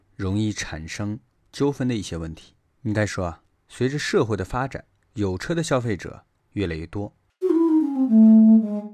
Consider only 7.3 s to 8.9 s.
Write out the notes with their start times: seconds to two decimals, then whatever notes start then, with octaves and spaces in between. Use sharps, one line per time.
7.42 F#4
7.50 D#4
7.55 E4
7.68 D#4
7.81 C#4
7.96 C4
8.08 A3
8.61 G#3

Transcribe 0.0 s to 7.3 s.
容易产生纠纷的一些问题。应该说啊，随着社会的发展，有车的消费者越来越多，